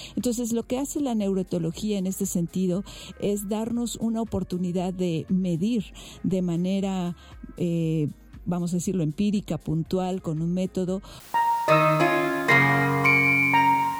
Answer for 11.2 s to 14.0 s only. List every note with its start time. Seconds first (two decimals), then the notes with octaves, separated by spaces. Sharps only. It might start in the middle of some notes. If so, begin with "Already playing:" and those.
11.34 A#5
11.68 D#3 D#4 D#5 D#6 E6
12.00 C#4 F4
12.48 F#2 C#3 A#3 C6 A#6 C7
13.04 C6 C#7 D7
13.54 A#5